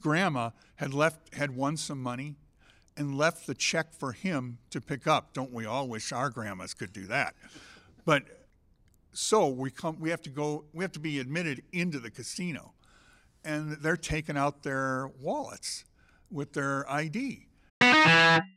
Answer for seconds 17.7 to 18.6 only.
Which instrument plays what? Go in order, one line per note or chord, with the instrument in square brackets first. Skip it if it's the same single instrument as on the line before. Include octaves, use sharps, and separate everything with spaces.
[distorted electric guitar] B3
D#4
E3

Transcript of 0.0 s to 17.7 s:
grandma had left had won some money and left the check for him to pick up. Don't we all wish our grandmas could do that? But so we come we have to go we have to be admitted into the casino and they're taking out their wallets with their id